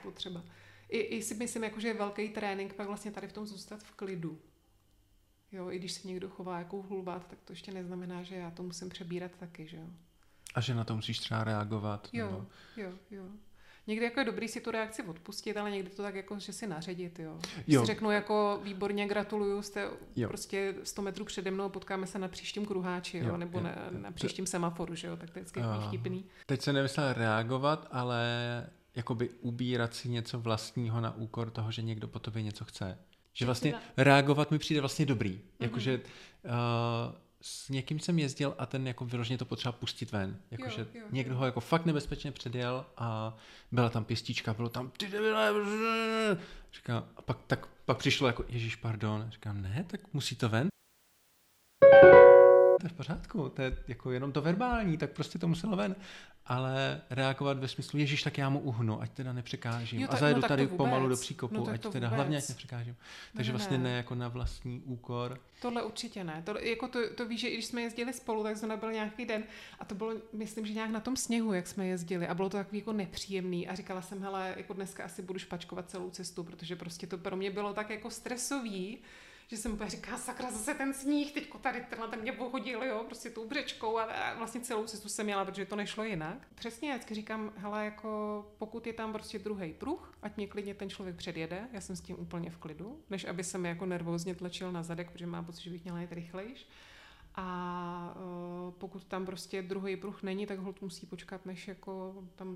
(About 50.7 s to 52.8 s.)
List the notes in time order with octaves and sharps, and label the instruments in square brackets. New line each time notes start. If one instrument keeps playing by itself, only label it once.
[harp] C#5
G5
F#4
B4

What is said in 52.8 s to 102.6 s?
to je v pořádku, to je jako jenom to verbální, tak prostě to muselo ven ale reagovat ve smyslu, Ježíš, tak já mu uhnu, ať teda nepřekážím. Jo, tak, a zajedu no, tady pomalu do příkopu, no, ať teda vůbec. hlavně ať nepřekážím. Takže ne, vlastně ne. ne jako na vlastní úkor. Tohle určitě ne. To, jako to, to víš, že i když jsme jezdili spolu, tak zrovna byl nějaký den a to bylo, myslím, že nějak na tom sněhu, jak jsme jezdili a bylo to takový jako nepříjemný a říkala jsem, hele, jako dneska asi budu špačkovat celou cestu, protože prostě to pro mě bylo tak jako stresový, že jsem úplně říká, sakra, zase ten sníh, teď tady tenhle ten mě pohodil, jo, prostě tou břečkou a, vlastně celou cestu jsem měla, protože to nešlo jinak. Přesně, já říkám, hele, jako pokud je tam prostě druhý pruh, ať mě klidně ten člověk předjede, já jsem s tím úplně v klidu, než aby se mi jako nervózně tlačil na zadek, protože mám pocit, že bych měla jít rychlejš. A uh, pokud tam prostě druhý pruh není, tak hold musí počkat, než jako tam